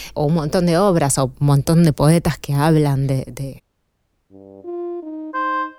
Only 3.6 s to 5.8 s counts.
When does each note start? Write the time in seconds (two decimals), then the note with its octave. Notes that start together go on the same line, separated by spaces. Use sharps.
4.31 G2
4.64 F4
5.02 D#4
5.34 D#4 C5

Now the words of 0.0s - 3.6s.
O un montón de obras o un montón de poetas que hablan de,